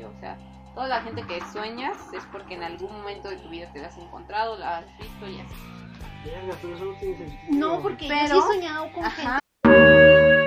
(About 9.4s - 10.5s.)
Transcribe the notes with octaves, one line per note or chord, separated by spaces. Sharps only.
D#2 C#5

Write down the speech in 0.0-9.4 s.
O sea, toda la gente que sueñas es porque en algún momento de tu vida te la has encontrado, la has visto y así. Verga, pero eso no tiene sentido. No, porque yo sí he soñado con Ajá.